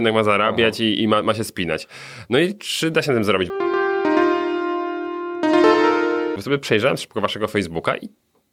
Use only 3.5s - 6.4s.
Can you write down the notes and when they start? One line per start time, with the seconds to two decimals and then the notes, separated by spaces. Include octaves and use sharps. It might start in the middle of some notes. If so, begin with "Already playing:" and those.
Already playing: G4
3.60 F4
3.73 G4
4.05 D#4
4.17 F4
5.43 D#4
5.53 F4
5.64 A4
5.74 A4
5.84 A#4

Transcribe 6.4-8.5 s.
Bo sobie przejrzałem szybko waszego Facebooka i